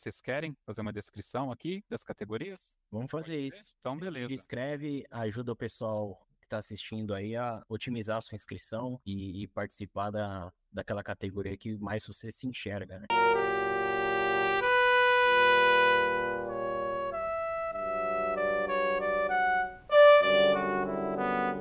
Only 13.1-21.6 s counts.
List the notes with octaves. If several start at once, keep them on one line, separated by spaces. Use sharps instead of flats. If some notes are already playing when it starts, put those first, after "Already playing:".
Already playing: A#2 F#3 A#4
G4
B4
A#2 G3
C#5
E5
G2 F#3 E5
D5
C#5
D5
F#5
D5
F#2 D3 G3 D5
F#4
E4
B3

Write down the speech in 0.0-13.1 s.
Vocês querem fazer uma descrição aqui das categorias? Vamos fazer isso. Então, beleza. Escreve, ajuda o pessoal que está assistindo aí a otimizar a sua inscrição e, e participar da, daquela categoria que mais você se enxerga, né?